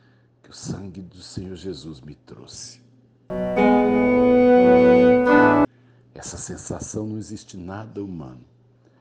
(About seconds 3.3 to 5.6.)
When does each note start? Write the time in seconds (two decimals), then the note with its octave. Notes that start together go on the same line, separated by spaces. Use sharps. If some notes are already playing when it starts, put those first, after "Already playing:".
Already playing: B2 F#3
3.55 G#3 B3
3.79 A2 G#3
4.53 A2 F#3
5.27 A2 E3 G#3 B3 D4